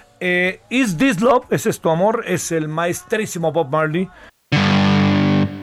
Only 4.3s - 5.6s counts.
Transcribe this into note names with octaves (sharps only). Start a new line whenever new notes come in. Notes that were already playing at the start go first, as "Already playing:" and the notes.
G2 D3